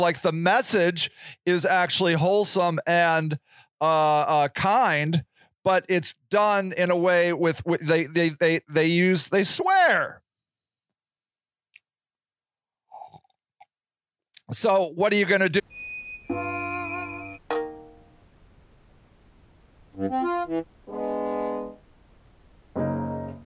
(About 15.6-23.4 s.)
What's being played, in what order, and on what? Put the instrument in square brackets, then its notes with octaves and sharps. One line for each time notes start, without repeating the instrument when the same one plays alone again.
[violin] D#7
[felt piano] G2 [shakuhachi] F4 [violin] D7 D#7
[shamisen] D#3 A3 A#3
[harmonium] G2
C4
F4
E3
[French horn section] G#3 B3 D4
[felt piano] F#1 C#3 A#3 D#4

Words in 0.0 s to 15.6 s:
Like the message is actually wholesome and uh, uh, kind, but it's done in a way with, with they they they they use they swear. So what are you going to do?